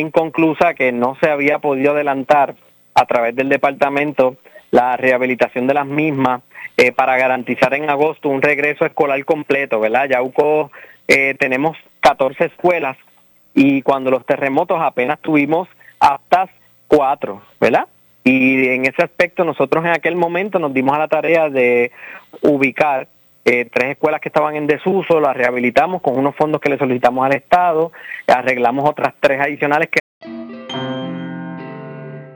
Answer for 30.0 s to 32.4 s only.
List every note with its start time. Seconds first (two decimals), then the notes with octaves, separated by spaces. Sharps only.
30.22 A#3 E4 E5
30.49 G4 C5
30.69 C3 F#3 B3 G5 G7
31.02 F3 D#4
31.58 D3 A3 G4